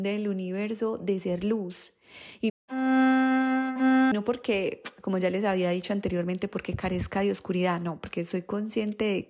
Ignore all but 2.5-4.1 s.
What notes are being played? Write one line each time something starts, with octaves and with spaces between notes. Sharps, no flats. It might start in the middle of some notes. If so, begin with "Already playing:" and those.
C4
C4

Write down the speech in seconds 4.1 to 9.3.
no porque, como ya les había dicho anteriormente, porque carezca de oscuridad, no, porque soy consciente